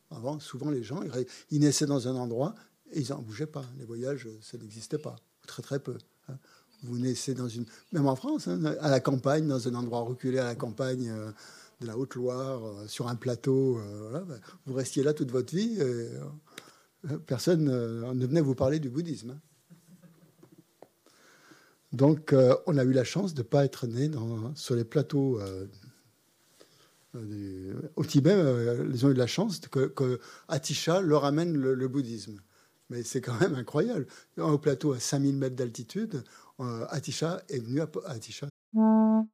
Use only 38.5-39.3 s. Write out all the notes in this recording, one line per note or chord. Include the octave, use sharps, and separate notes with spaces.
A3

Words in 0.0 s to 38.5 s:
Avant, souvent, les gens, ils, naissaient dans un endroit et ils n'en bougeaient pas. Les voyages, ça n'existait pas, très très peu. Hein. Vous naissez dans une... Même en France, hein, à la campagne, dans un endroit reculé à la campagne euh, de la Haute-Loire, euh, sur un plateau, ben, vous restiez là toute votre vie. Et, personne ne venait vous parler du bouddhisme. Donc, euh, on a eu la chance de ne pas être né sur les plateaux. Euh, euh, au Tibet, ils ont eu la chance que, Atisha leur amène le, bouddhisme. Mais c'est quand même incroyable. Au plateau à 5000 mètres d'altitude, Atisha est venu à Atisha.